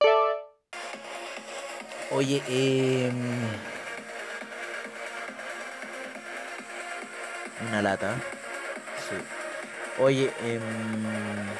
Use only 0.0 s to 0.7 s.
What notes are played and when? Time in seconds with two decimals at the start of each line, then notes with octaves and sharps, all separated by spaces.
0.01 D5
0.04 A4
0.07 E5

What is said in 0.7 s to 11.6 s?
Oye, eh, una lata. Sí. Oye, em,